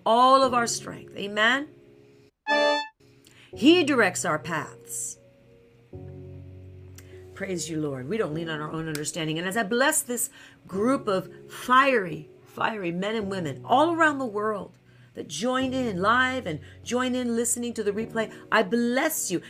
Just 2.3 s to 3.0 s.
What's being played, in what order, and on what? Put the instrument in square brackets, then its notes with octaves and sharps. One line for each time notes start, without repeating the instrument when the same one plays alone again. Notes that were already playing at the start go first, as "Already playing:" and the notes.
[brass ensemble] A3 D4 G#4 D5 [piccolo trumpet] A5